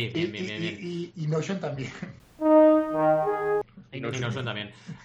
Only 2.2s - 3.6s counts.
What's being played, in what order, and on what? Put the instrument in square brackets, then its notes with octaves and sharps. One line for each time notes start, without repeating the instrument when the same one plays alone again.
[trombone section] D#4
D#3
G#4